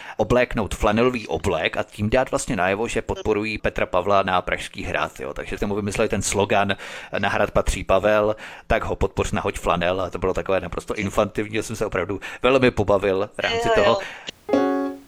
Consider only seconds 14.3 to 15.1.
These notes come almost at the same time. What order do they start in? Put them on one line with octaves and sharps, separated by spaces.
G#4 C#4 F#4